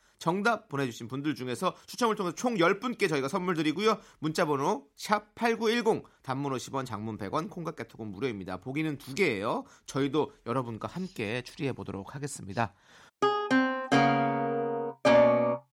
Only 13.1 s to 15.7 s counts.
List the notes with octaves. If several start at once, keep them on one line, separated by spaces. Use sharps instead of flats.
G#4
C4
C#3 A#3 B3 A#4
B2 A#3 C#4 D5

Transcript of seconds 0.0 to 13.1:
정답 보내주신 분들 중에서 추첨을 통해서 총 10분께 저희가 선물 드리고요. 문자번호 샵8910 단문 50원 장문 100원 콩과 깨톡은 무료입니다. 보기는 두 개예요. 저희도 여러분과 함께 추리해 보도록 하겠습니다.